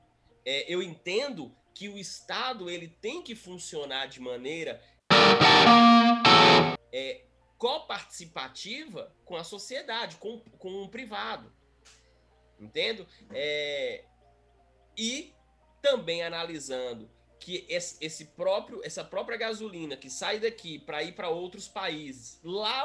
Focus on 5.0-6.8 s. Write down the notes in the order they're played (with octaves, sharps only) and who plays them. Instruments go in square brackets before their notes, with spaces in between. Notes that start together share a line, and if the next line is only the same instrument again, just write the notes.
[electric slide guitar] G3 A4 A#4 D5
D#3 G3 A#4 F#5 A5
A#3
E2 F#3 A4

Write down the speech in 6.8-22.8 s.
é, coparticipativa com a sociedade, com, com o privado. Entendo? É, e também analisando que esse próprio essa própria gasolina que sai daqui para ir para outros países, lá